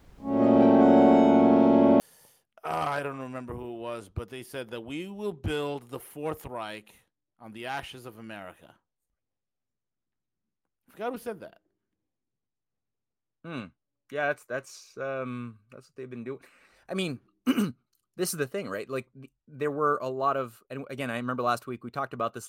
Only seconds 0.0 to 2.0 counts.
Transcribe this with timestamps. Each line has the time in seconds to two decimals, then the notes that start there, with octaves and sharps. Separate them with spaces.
0.21 A#2 F#3 A3 C#4
0.40 D#5
0.59 G5
0.78 F#5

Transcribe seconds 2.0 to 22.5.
uh, I don't remember who it was, but they said that we will build the Fourth Reich on the ashes of America. I forgot who said that. Hmm. Yeah, that's that's um that's what they've been doing. I mean, this is the thing, right? Like there were a lot of, and again, I remember last week we talked about this